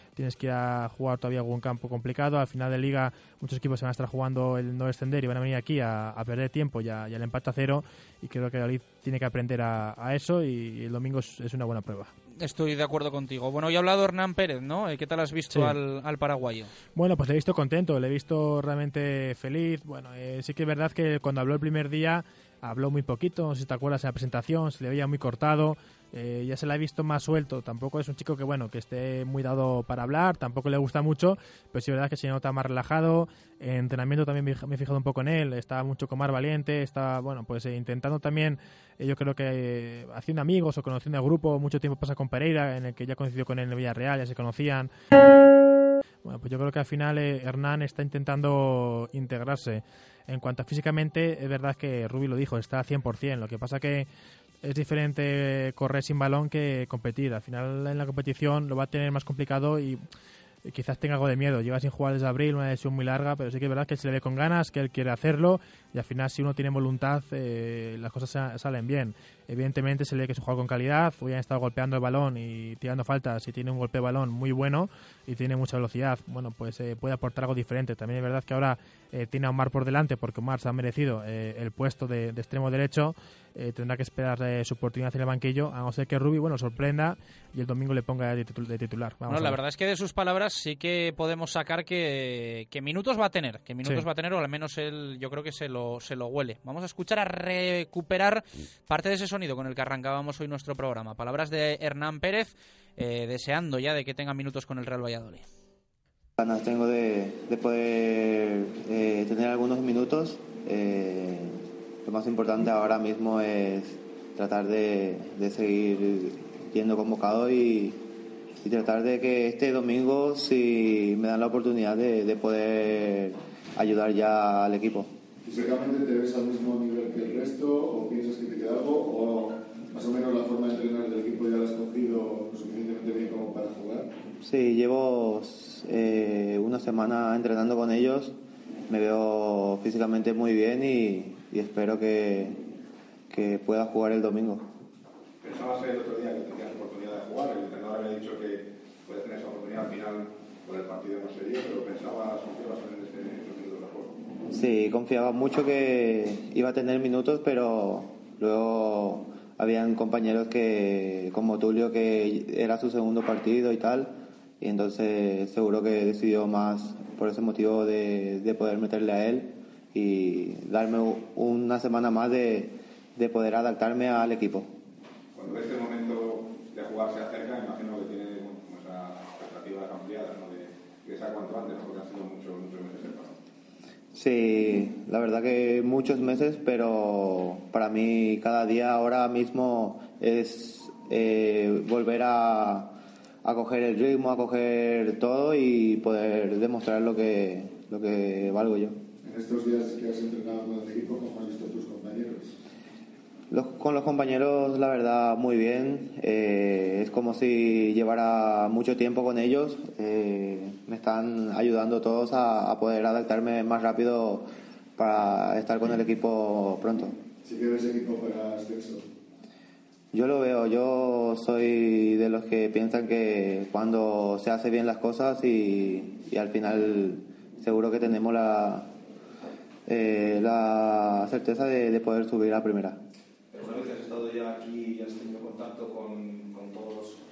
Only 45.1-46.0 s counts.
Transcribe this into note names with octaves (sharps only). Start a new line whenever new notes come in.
C#4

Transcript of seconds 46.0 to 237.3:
Bueno, pues yo creo que al final eh, Hernán está intentando integrarse. En cuanto a físicamente, es verdad que Rubi lo dijo, está al 100%. Lo que pasa que es diferente correr sin balón que competir. Al final en la competición lo va a tener más complicado y quizás tenga algo de miedo. Lleva sin jugar desde abril, una lesión muy larga, pero sí que es verdad que se le ve con ganas, que él quiere hacerlo y al final si uno tiene voluntad eh, las cosas sa- salen bien. Evidentemente se le ve que es un jugador con calidad, hoy han estado golpeando el balón y tirando faltas y tiene un golpe de balón muy bueno y tiene mucha velocidad. Bueno, pues eh, puede aportar algo diferente. También es verdad que ahora eh, tiene a Omar por delante porque Omar se ha merecido eh, el puesto de, de extremo derecho. Eh, tendrá que esperar eh, su oportunidad en el banquillo, a no ser que Rubi bueno, sorprenda y el domingo le ponga de, titu- de titular. Vamos Bueno, la ver. verdad es que de sus palabras sí que podemos sacar que, que minutos va a tener, que minutos Sí. va a tener, o al menos él yo creo que se lo, se lo huele. Vamos a escuchar a recuperar parte de ese sonido con el que arrancábamos hoy nuestro programa. Palabras de Hernán Pérez, eh, deseando ya de que tenga minutos con el Real Valladolid. tengo de, de poder eh, tener algunos minutos. Eh, lo más importante ahora mismo es tratar de, de seguir yendo convocado y, y tratar de que este domingo, si me dan la oportunidad de, de poder ayudar ya al equipo. ¿Físicamente te ves al mismo nivel que el resto o piensas que te queda algo o más o menos la forma de entrenar del equipo ya la has cogido lo suficientemente bien como para jugar? Sí, llevo eh, una semana entrenando con ellos, me veo físicamente muy bien y, y espero que, que pueda jugar el domingo. Pensabas el otro día que tenías oportunidad de jugar, el entrenador había dicho que puedes tener esa oportunidad al final, por el partido no sería, pero pensabas, estos minutos de juego. Sí, confiaba mucho que iba a tener minutos, pero luego habían compañeros que, como Tulio, que era su segundo partido y tal, y entonces seguro que decidió más por ese motivo de, de poder meterle a él y darme una semana más de, de poder adaptarme al equipo. Cuando el momento de jugar se acerca, imagino que tiene bueno, esas expectativas ampliadas, ¿no? de que sea cuanto antes, porque han sido muchos, muchos. Sí, la verdad que muchos meses, pero para mí cada día ahora mismo es eh, volver a, a coger el ritmo, a coger todo y poder demostrar lo que, lo que valgo yo. En estos días que has entrenado con el equipo, ¿cómo han visto tus compañeros? Los- con los compañeros, la verdad, muy bien. Eh, es como si llevara mucho tiempo con ellos. Eh, me están ayudando todos a, a poder adaptarme más rápido para estar con el equipo pronto. Si que ves equipo para ascenso. Yo lo veo, yo soy de los que piensan que cuando se hace bien las cosas y, y al final seguro que tenemos la, eh, la certeza de, de poder subir a primera. Pero una vez que has estado ya aquí y has tenido contacto con, con todos,